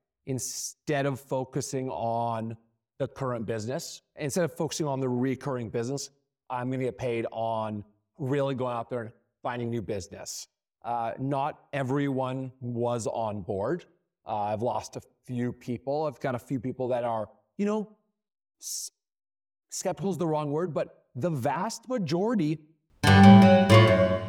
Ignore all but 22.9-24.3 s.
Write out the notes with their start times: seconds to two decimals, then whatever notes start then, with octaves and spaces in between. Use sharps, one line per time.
23.04 G2 D3
23.23 A2
23.42 F#3
23.70 A2 F4 C#5
23.88 F#2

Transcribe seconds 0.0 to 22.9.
instead of focusing on the current business, instead of focusing on the recurring business, I'm going to get paid on really going out there and finding new business. Uh, not everyone was on board. Uh, I've lost a few people. I've got a few people that are, you know, skeptical is the wrong word, but the vast majority,